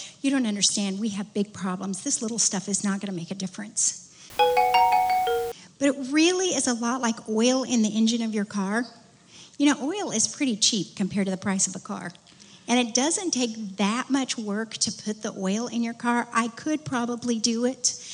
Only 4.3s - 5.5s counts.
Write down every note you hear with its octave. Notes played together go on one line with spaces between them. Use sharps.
B4 G#5
F#5 G#5
F#5 A#5
F#5 G#5
F#5
A#4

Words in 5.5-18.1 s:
But it really is a lot like oil in the engine of your car. You know, oil is pretty cheap compared to the price of a car. And it doesn't take that much work to put the oil in your car. I could probably do it.